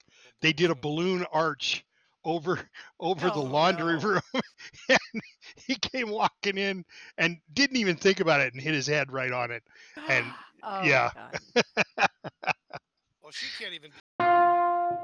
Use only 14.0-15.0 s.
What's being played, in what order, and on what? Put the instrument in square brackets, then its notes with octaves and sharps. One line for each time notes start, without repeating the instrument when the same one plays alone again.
[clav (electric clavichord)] F4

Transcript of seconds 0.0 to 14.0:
they did a balloon. balloon arch over over the Oh, laundry no. room, and he came walking in and didn't even think about it and hit his head right on it. and- oh, yeah. God. Well, she can't even be.